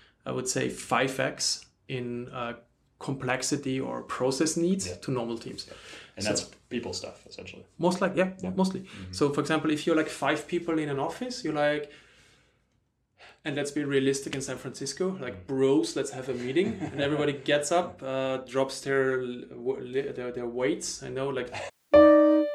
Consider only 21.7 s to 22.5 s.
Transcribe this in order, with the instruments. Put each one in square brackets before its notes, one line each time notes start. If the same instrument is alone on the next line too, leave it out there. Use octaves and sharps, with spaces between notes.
[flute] D#4 [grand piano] D5